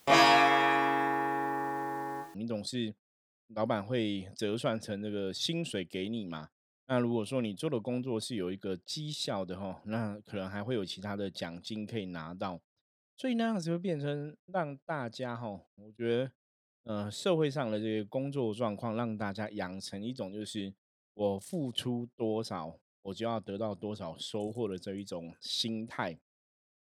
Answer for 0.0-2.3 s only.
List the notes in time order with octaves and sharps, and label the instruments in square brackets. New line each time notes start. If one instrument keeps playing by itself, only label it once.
[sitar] C#3 A#3 E4